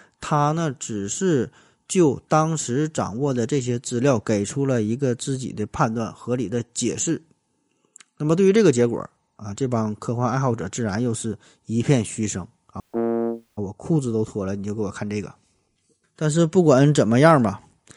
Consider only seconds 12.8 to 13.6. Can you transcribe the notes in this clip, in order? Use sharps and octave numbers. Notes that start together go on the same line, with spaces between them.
A#2